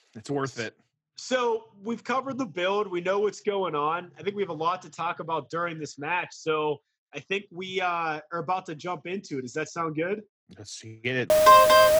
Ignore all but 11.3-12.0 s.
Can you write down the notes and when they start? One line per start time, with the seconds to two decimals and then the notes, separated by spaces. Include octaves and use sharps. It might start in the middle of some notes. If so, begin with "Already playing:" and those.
Already playing: D#5
11.46 C5
11.70 C5